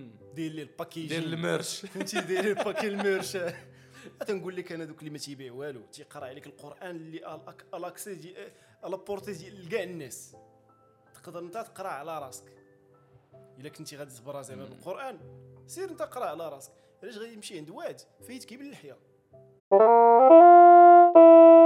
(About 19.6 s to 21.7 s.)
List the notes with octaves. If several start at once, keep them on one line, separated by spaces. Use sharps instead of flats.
G3
A3
A#3
C4
E4
F4
E4